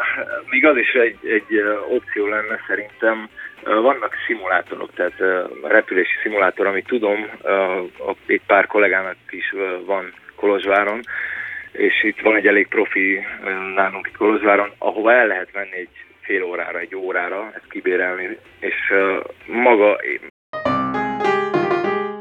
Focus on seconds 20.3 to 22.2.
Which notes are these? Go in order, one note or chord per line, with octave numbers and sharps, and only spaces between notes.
D#5
C2 D5
G#3 G#4
G#4
G#3 G4
D#3 F4
G4
F4
G#3 G4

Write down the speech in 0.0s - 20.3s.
még az is egy, egy opció lenne szerintem. Vannak szimulátorok, tehát repülési szimulátor, amit tudom, egy pár kollégának is van Kolozsváron, és itt van egy elég profi nálunk itt Kolozsváron, ahova el lehet menni egy fél órára, egy órára, ezt kibérelni, és maga